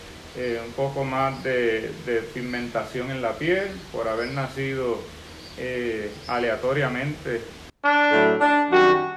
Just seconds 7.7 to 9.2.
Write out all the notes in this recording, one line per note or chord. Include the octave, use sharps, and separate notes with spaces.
D4
A2 F#3 A3
D4
F#2 D#3 G3 F#4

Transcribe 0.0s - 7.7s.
eh, un poco más de, pigmentación en la piel, por haber nacido eh, aleatoriamente